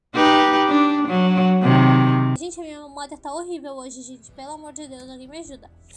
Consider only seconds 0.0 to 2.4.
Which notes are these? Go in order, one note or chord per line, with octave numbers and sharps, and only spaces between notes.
D#4 G4 B4
D4
F#3
C3 D#3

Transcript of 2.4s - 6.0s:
Gente, a minha memória tá horrível hoje, gente. Pelo amor de Deus, alguém me ajuda.